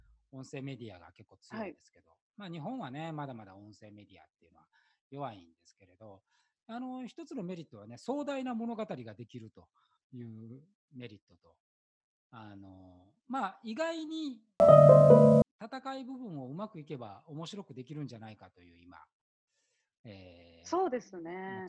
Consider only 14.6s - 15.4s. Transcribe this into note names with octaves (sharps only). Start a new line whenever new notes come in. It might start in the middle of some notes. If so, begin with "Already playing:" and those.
Already playing: F#3 D5 E5
D3 D#5
C5
A3 B4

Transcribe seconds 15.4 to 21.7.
戦い部分をうまくいけば面白くできるんじゃないかという今、えーそうですね目。